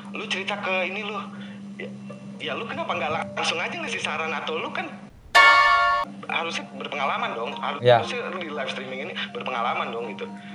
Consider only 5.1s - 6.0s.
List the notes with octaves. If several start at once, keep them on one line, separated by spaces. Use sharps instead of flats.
D5 F5 A#5 C#6